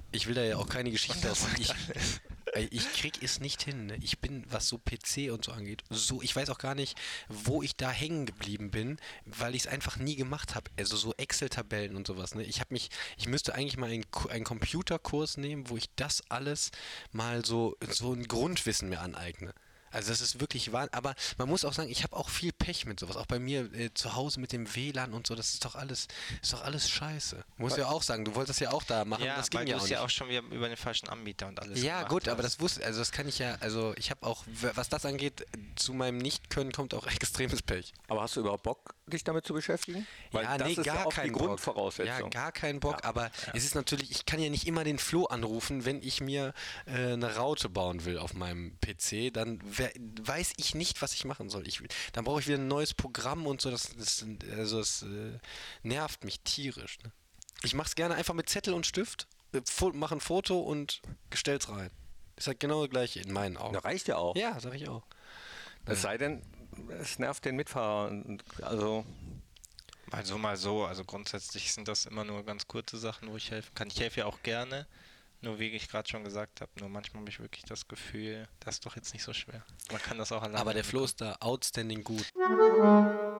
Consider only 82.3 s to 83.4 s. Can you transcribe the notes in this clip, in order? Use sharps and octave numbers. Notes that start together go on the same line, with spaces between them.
F#4
A3
A4
G3
G#3